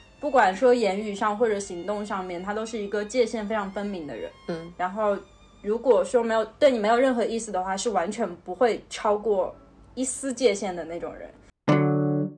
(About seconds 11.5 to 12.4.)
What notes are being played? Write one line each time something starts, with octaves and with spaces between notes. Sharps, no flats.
D3 F#3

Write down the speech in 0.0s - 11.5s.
不管说言语上或者行动上面，他都是一个界限非常分明的人。嗯，然后如果说没有对你没有任何意思的话，是完全不会超过一丝界限的那种人。